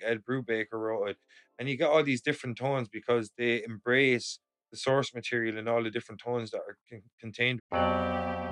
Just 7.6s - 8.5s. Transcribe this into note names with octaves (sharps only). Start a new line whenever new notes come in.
F2 F#3 B3 G4 D5